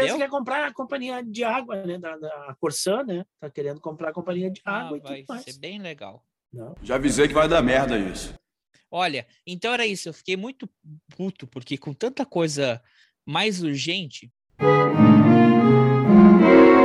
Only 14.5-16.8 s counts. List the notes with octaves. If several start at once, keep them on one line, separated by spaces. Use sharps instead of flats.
D3 G#4 B4
A2 C3 D#3 G#3 D4 D#4
A#3 F4
C3 G#4
E3 F#3 G#3 A3 F4
C4 E4 F#4 A#4 C5 C#5